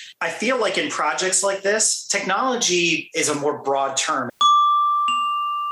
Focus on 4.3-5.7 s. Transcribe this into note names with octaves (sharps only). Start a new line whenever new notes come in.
D6
F7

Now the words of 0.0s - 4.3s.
I feel like in projects like this, technology is a more broad term.